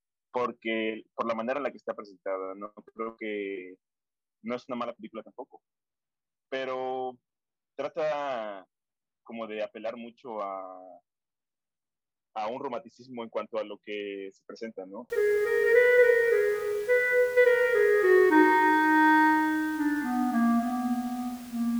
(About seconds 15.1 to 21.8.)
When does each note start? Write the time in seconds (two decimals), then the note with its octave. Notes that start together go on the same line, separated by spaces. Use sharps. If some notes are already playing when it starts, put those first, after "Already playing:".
15.12 A#4
15.16 G#4
15.45 A#4
15.65 A#4
15.74 B4
15.97 B4
16.03 A#4
16.31 G#4
16.88 B4
17.36 B4
17.46 A#4
17.74 G#4
18.03 F#4
18.31 D#4
19.74 D4
20.03 B3
20.32 A#3
20.61 B3
21.47 A#3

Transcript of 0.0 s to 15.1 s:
Porque por la manera en la que está presentada, no creo que no es una mala película tampoco. Pero trata como de apelar mucho a, a un romanticismo en cuanto a lo que se presenta, ¿no?